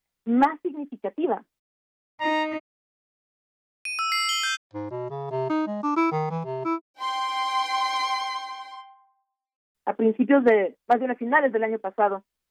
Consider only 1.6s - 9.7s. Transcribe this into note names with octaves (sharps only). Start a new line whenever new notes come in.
D#4 A#5
D#7
E6
C7
G7
G6
G#2
B2
C#3
C3
D#4
G#3
D4
E4
D#3
E3
C3
E4
G5 C6